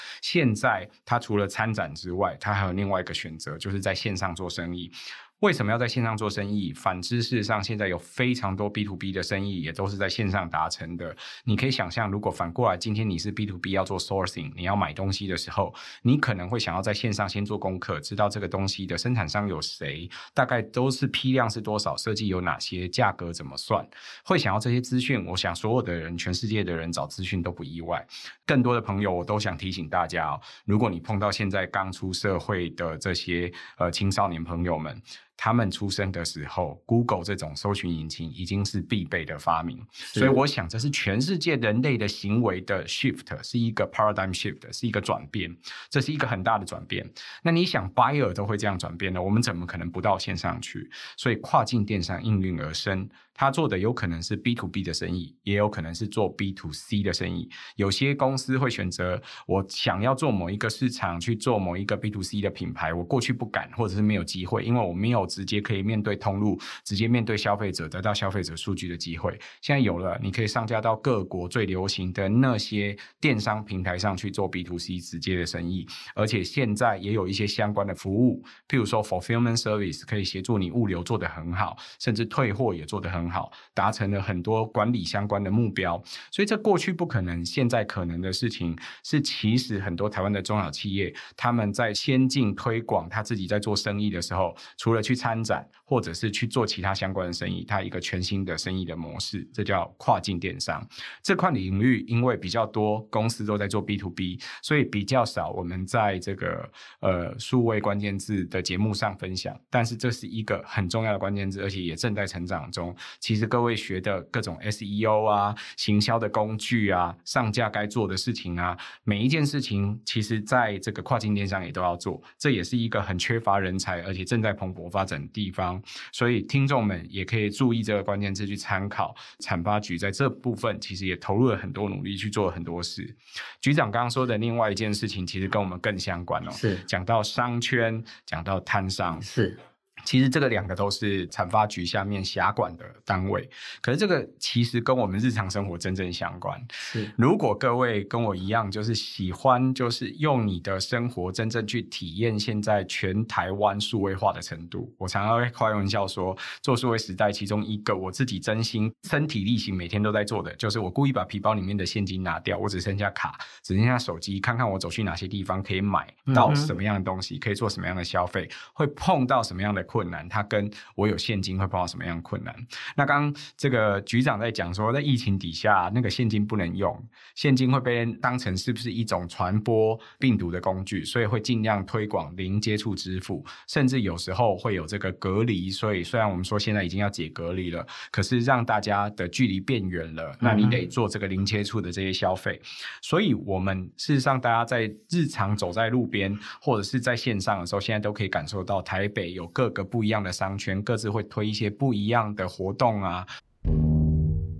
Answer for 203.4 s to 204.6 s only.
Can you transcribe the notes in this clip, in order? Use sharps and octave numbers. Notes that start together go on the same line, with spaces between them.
F#1 D#2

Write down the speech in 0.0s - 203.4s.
现在他除了参展之外，他还有另外一个选择，就是在线上做生意。为什么要在线上做生意？反之，事实上，现在有非常多 B to B 的生意也都是在线上达成的。你可以想象，如果反过来，今天你是 B to B 要做 sourcing，你要买东西的时候，你可能会想要在线上先做功课，知道这个东西的生产商有谁，大概都是批量是多少，设计有哪些，价格怎么算，会想要这些资讯。我想，所有的人，全世界的人找资讯都不意外。更多的朋友，我都想提醒大家哦，如果你碰到现在刚出社会的这些呃青少年朋友们。他们出生的时候，Google 这种搜寻引擎已经是必备的发明，所以我想这是全世界人类的行为的 shift，是一个 paradigm shift，是一个转变，这是一个很大的转变。那你想，buyer 都会这样转变呢？我们怎么可能不到线上去？所以跨境电商应运而生。他做的有可能是 B to B 的生意，也有可能是做 B to C 的生意。有些公司会选择，我想要做某一个市场，去做某一个 B to C 的品牌。我过去不敢，或者是没有机会，因为我没有直接可以面对通路，直接面对消费者，得到消费者数据的机会。现在有了，你可以上架到各国最流行的那些电商平台上去做 B to C 直接的生意，而且现在也有一些相关的服务，譬如说 Fulfillment Service 可以协助你物流做得很好，甚至退货也做得很。好，达成了很多管理相关的目标，所以这过去不可能，现在可能的事情是，其实很多台湾的中小企业，他们在先进推广他自己在做生意的时候，除了去参展，或者是去做其他相关的生意，它一个全新的生意的模式，这叫跨境电商。这块领域因为比较多公司都在做 B to B，所以比较少我们在这个 呃数位关键字的节目上分享，但是这是一个很重要的关键字，而且也正在成长中。其实各位学的各种 SEO 啊、行销的工具啊、上架该做的事情啊，每一件事情，其实在这个跨境电商也都要做。这也是一个很缺乏人才，而且正在蓬勃发展的地方。所以听众们也可以注意这个关键字去参考。产发局在这部分其实也投入了很多努力去做了很多事。局长刚刚说的另外一件事情，其实跟我们更相关哦。是讲到商圈，讲到摊商，是。其实这个两个都是产发局下面辖管的单位，可是这个其实跟我们日常生活真正相关。是，如果各位跟我一样，就是喜欢，就是用你的生活真正去体验现在全台湾数位化的程度。我常常会开玩笑说，做数位时代其中一个我自己真心身体力行每天都在做的，就是我故意把皮包里面的现金拿掉，我只剩下卡，只剩下手机，看看我走去哪些地方可以买到什么样的东西，可以做什么样的消费，会碰到什么样的困难，他跟我有现金会碰到什么样的困难？那刚刚这个局长在讲说，在疫情底下，那个现金不能用，现金会被人当成是不是一种传播病毒的工具？所以会尽量推广零接触支付，甚至有时候会有这个隔离。所以虽然我们说现在已经要解隔离了，可是让大家的距离变远了，那你得做这个零接触的这些消费。所以我们事实上，大家在日常走在路边或者是在线上的时候，现在都可以感受到台北有各个不一样的商圈各自会推一些不一样的活动啊，